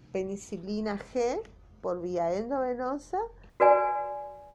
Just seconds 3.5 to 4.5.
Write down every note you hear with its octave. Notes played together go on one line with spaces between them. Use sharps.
F#4 B4 D5 G#5